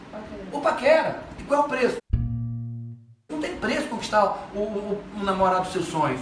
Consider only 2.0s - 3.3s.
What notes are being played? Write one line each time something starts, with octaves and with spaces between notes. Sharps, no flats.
A#2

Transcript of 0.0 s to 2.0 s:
o paquera. E qual é o preço?